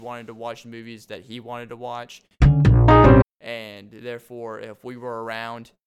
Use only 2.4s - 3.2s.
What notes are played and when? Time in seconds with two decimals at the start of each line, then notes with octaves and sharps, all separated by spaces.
2.42 D3 C#4
2.65 A#1
2.88 D#4 G#4
3.04 A1 B2 G3 C4 C#4